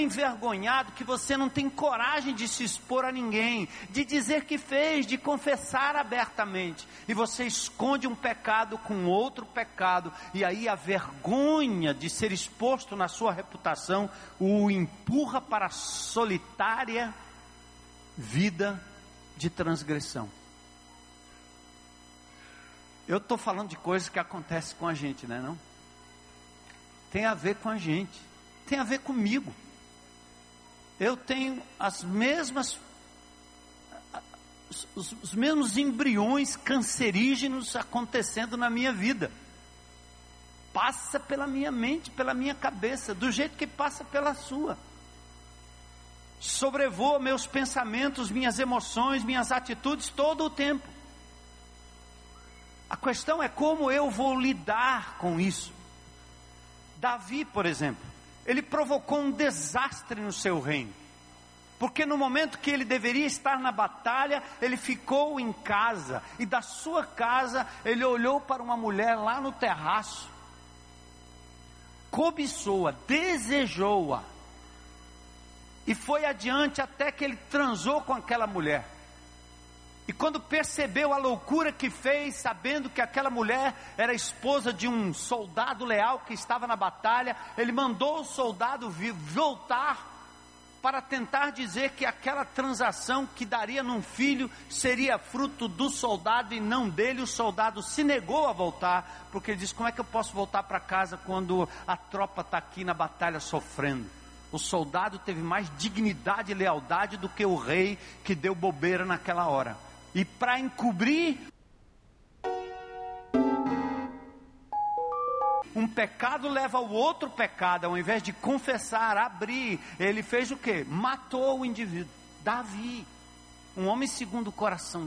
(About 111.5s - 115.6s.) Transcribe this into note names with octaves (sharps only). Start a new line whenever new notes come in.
F#4 A#4
C4 C#4 G4 A4 E5
F2 A#3
G#5
B4
D6
C5
G#5